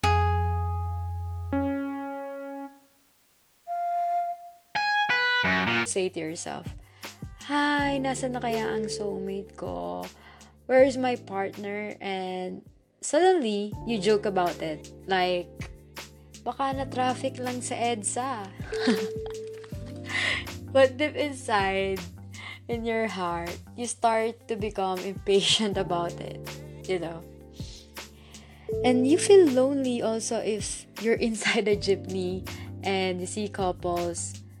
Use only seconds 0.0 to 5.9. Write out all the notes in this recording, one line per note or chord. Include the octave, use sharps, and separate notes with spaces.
F2 G#4
C#4
F5
G#5
B4
F#2
A#2